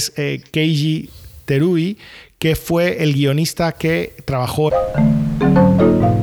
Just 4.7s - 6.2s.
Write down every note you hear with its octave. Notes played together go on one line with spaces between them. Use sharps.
C5 D#5 F5 G5 D#6
D3 E3 A3
D3 F#3 C4 G#4
G#2 F#3 C#4 C5 A5 F#6
A#3 D#4 F4 A4 C#5 D#5
G#2 B2 F5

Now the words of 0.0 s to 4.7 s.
es eh, Keiji Terui, que fue el guionista que trabajó